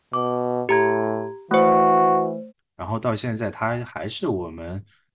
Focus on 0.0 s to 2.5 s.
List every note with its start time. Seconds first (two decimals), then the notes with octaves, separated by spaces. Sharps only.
0.13 B2 D6
0.69 A2 G4 A#5 G#6
1.51 E3 A3 F#4 C5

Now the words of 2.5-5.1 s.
然后到现在它还是我们